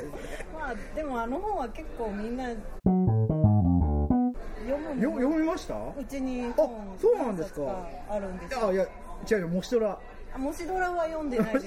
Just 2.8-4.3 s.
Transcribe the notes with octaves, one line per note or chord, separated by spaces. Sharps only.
F#3
A2
D#3
G#2
F2
D2
B3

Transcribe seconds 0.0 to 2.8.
ね。まあでもあの本は結構みんな